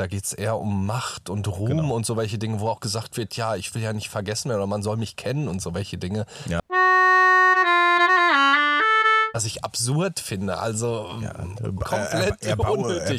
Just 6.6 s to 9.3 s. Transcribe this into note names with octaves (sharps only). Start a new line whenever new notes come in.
F#4
F#4
F4
F4
F#4
F4
C#4
D4
A4
A4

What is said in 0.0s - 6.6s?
Da geht's eher um Macht und Ruhm Genau. und so welche Dinge, wo auch gesagt wird, ja, ich will ja nicht vergessen werden oder man soll mich kennen und so welche Dinge, Ja.